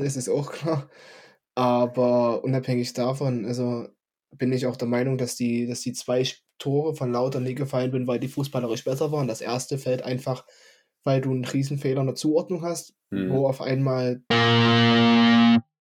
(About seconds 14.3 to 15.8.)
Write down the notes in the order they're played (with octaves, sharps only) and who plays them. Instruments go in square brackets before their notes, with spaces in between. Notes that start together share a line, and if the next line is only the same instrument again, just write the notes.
[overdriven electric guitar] A#2 A#3